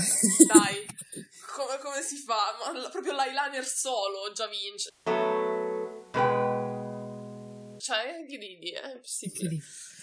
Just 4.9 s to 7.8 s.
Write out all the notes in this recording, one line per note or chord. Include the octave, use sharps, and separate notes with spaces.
F#3 A3 B3
B2 G#3 B4 G5